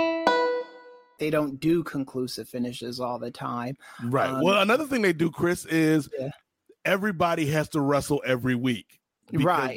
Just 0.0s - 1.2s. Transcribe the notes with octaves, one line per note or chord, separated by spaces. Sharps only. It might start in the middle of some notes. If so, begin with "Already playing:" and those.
Already playing: E4
B4